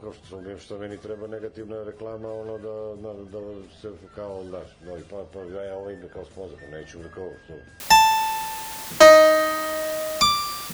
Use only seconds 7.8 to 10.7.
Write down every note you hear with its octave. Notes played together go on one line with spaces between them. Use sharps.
A5
D#4
D6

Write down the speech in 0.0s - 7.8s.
kao što, što, meni treba negativna reklama, ono, da, da, da se kao, znaš, novi, pa, pa ja, ja ovo ime kao sponsor, pa neću, kao, što,